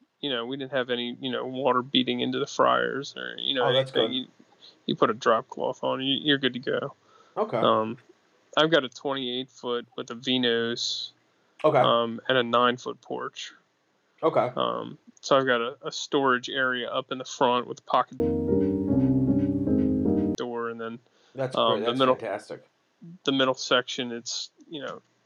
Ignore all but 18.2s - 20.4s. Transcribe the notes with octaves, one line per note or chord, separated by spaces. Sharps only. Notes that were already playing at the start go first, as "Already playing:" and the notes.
Already playing: F2 D#3 A#3 D#4 A#4
G2 G3 C#4 G4 A#4
C2 C3 G3 C#4
G2 G3 C#4
F2 D#3 G#3 C4
G2 G3 A#3 D#4